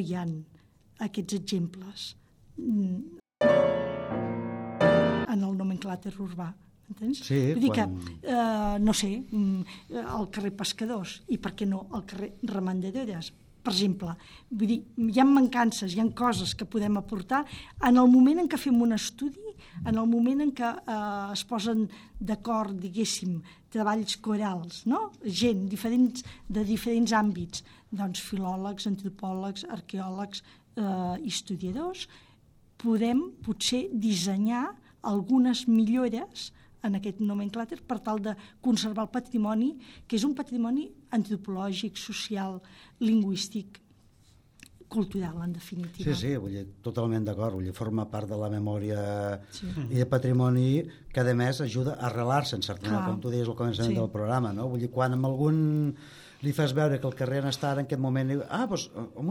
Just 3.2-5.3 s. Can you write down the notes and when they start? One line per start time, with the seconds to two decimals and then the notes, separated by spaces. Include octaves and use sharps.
3.41 E2 C#3 F3 A3 D5
3.49 C#5
3.63 C#5
4.10 A2 F3 A#3
4.80 F2 C#3 E3 G3 A#3 D5